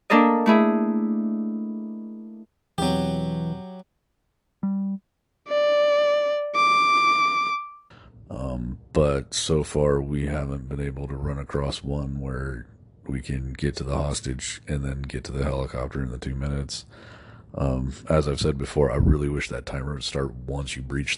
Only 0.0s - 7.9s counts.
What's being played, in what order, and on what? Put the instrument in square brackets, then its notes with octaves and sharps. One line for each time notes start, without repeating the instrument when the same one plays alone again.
[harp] A#3 D4 A4 A#4 D#5
A3 E4 G#4
[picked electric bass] E1 E2 C4 [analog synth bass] E3 [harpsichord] F#3 G4
[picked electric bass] G3
[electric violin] D5
D6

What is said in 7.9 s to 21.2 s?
Um, but so far we haven't been able to run across one where we can get to the hostage and then get to the helicopter in the two minutes. Um, as I've said before, I really wish that timer would start once you breach